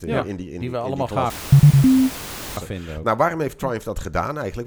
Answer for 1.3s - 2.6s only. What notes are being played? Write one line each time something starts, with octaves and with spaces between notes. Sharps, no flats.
C#3
D3
C#3
C4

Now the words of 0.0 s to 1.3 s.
In, Ja, in die, in die we in allemaal klasse.